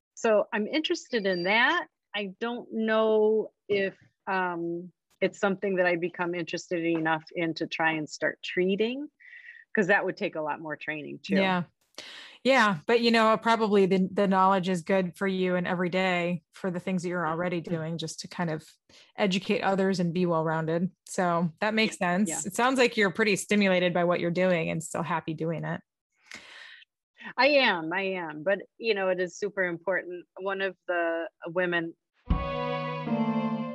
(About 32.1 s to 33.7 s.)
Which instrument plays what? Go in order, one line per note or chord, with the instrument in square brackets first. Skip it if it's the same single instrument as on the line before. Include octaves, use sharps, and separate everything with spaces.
[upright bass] D#3 [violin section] B3 B4 C#5 [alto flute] C#6
[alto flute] A3 [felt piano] A#3 [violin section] C5 D5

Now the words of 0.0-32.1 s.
so i'm interested in that. I don't know if um, it's something that i become interested enough in to try and start treating because that would take a lot more training too Yeah. Yeah. But you know, probably the, the knowledge is good for you and every day for the things that you're already doing, just to kind of educate others and be well rounded. So that makes sense. Yeah. It sounds like you're pretty stimulated by what you're doing and still happy doing it. I am, I am, but you know, it is super important. One of the women,